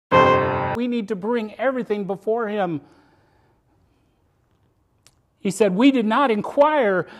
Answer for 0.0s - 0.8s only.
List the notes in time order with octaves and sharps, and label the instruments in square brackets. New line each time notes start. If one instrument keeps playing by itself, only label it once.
[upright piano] G1 F2 C3 [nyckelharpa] C5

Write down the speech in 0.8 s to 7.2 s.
we need to bring everything before Him. He said, We did not inquire